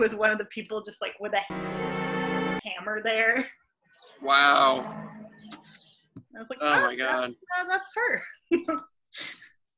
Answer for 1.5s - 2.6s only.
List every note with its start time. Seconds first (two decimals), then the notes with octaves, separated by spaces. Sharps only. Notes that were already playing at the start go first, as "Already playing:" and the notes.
Already playing: D#3 F#3 C4 E4
1.74 A4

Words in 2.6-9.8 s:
hammer there. Wow. I was like, Oh my that- god. that- that's her.